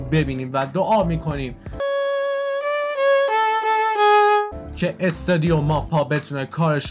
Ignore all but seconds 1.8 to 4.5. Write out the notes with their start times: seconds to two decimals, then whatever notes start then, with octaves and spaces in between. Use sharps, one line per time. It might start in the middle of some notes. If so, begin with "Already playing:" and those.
Already playing: C#5
2.63 D5
2.97 C#5
3.30 A4
3.65 A4
3.97 G#4